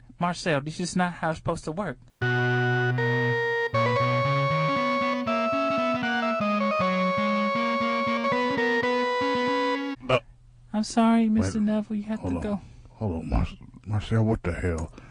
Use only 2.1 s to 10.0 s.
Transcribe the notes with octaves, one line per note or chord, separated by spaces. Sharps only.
B2 F#4
A#4
A#2 C#5
B4
B2 C#5
C#3
D#3
C#4
B3
B3
A#3 E5
C#4
C#4
B3
B3
A#3 F#5
E5
G#3 D#5
C#5
D#5
F#3 C#5
G#3
A#3
A#3
A#3
C#5
B3 B4
C#4
B3 A#4
B3 B4
C#4
B3
C#4